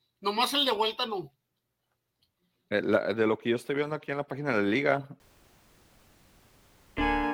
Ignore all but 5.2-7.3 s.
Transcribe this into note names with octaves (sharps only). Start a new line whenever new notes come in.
D1 D3 A#3 G#5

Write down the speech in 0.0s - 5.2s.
Nomás el de vuelta no. Eh, la- de lo que yo estoy viendo aquí en la página de la liga,